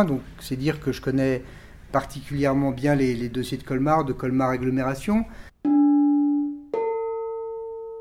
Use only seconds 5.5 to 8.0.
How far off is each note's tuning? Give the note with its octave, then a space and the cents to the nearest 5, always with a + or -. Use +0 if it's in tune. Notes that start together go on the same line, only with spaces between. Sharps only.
D4 -20
A4 +45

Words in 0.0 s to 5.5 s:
Donc c'est dire que je connais particulièrement bien les, dossiers de Colmar, de Colmar Agglomération.